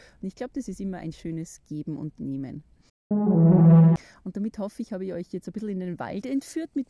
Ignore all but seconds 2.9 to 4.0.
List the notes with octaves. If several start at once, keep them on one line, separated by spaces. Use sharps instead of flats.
G#3
F#3
E3
F#3
E3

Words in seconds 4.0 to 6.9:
Und damit hoffe ich, habe ich euch jetzt ein bisschen in den Wald entführt mit